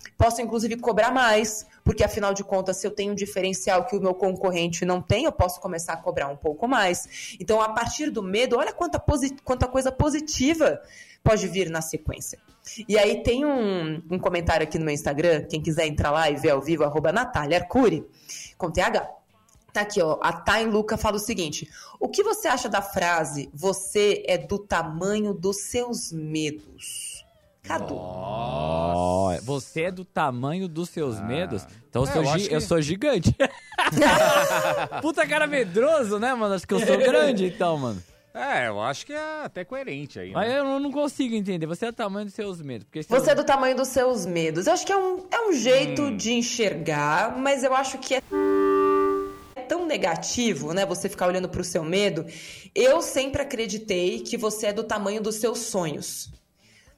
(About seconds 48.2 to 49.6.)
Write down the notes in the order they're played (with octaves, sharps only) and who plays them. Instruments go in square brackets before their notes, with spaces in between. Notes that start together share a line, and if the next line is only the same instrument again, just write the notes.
[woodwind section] D4 G4